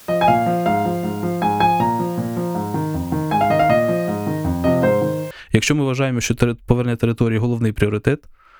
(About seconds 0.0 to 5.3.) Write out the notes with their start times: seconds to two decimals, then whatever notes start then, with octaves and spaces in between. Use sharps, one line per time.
0.08 F3 D#5
0.21 G#5
0.28 A#2 F5
0.46 F3
0.66 G#2 F5
0.85 F3
1.03 G#2
1.23 F3
1.42 G#2 G#5
1.60 F3 G#5
1.80 A#2 A#5
1.99 F3
2.17 A#2
2.36 F3
2.55 G#2
2.74 D#3
2.94 F2
3.12 D#3
3.31 G#2 G#5
3.41 F5
3.50 D#3 D#5
3.59 F5
3.69 A#2 D#5
3.88 F3
4.08 G#2
4.27 D#3
4.44 F2
4.64 C3 F3 D#5
4.82 G#2 C5
5.01 D#3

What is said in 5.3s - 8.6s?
Якщо ми вважаємо, що повернення території головний пріоритет,